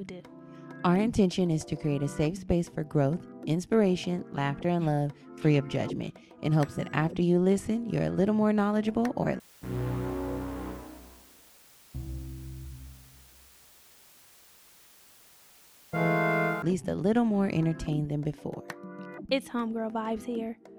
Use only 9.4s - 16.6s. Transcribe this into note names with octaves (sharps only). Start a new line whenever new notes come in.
B1 F#2
C2
E3 G#3 A3 F5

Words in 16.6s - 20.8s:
least a little more entertained than before. It's homegirl vibes here.